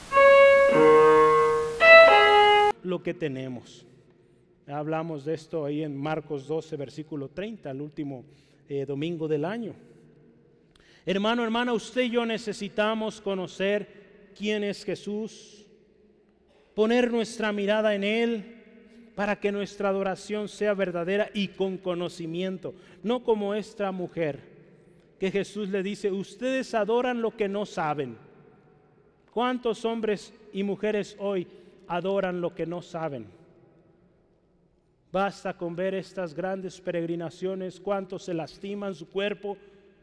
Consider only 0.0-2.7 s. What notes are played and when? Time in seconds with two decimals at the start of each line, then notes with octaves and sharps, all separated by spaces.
0.14 C#5
0.72 D#3
1.80 E5
2.11 G#4